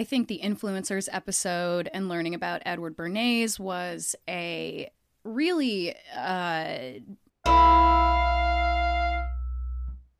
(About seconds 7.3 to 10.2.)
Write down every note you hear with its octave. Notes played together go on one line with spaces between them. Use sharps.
B1 E4 F5 E6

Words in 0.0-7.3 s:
think the influencers episode and learning about Edward Bernays was a really uh,